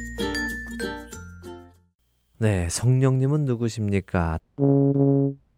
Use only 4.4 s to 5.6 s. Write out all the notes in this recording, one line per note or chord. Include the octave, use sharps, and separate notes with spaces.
C#3
C#3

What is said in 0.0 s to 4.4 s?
네, 성령님은 누구십니까?